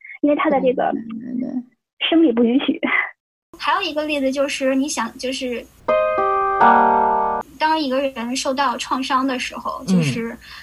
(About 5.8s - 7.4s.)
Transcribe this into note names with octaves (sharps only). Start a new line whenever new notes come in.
C5 D#5
G4
G3 A#3 F#5 A5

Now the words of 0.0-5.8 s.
因为他的这个生理不允许。还有一个例子就是，你想，就是